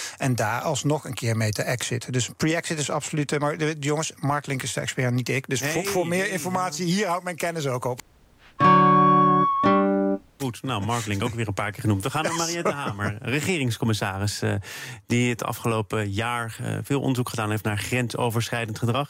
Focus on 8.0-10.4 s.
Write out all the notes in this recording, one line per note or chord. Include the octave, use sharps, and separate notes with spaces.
D3 F#3 C#6
G3 D4